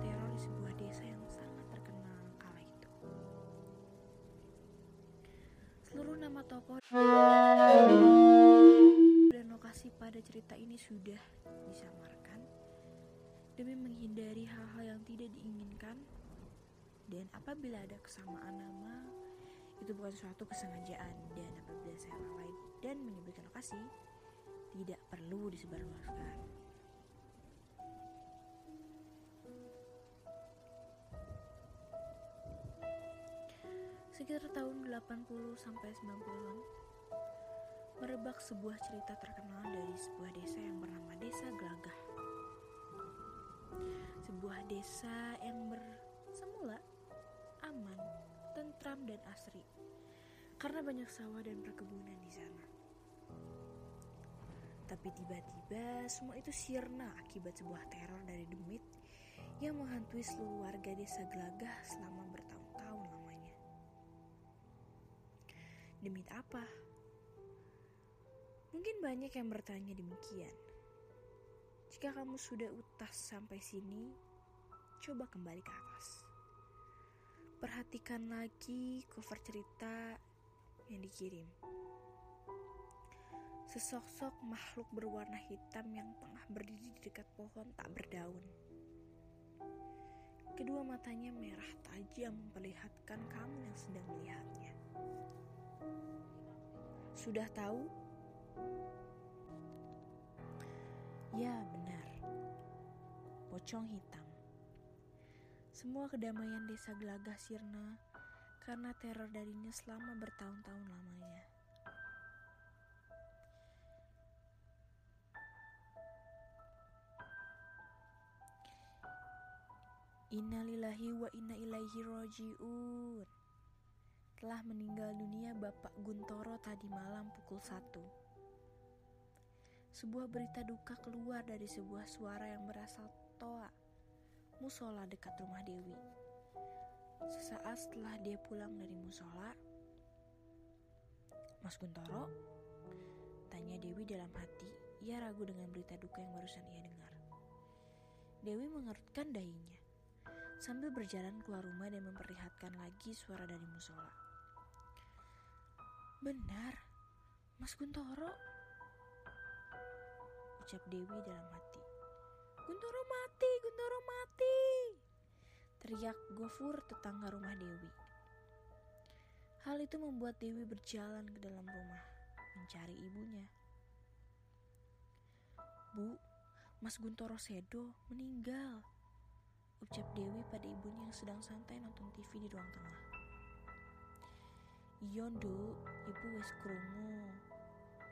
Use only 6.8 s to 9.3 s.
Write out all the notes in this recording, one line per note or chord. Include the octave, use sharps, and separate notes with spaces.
B3
A#4
D#5
E5
E5
B3 D#5
A#3 C#5
B4
G#3 E4
A#3 E4